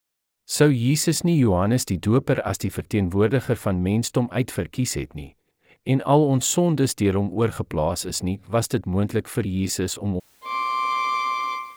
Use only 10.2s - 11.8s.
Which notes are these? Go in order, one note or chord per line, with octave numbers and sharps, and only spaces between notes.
C6 D6